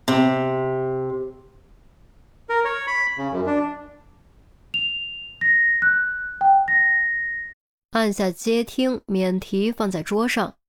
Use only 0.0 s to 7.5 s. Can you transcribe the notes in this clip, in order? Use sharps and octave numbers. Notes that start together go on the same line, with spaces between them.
C3
A#4
C#5
B5
C#3
F#2
D4
F7
A#6
F#6
G5
A#6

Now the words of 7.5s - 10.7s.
按下接听，免提放在桌上。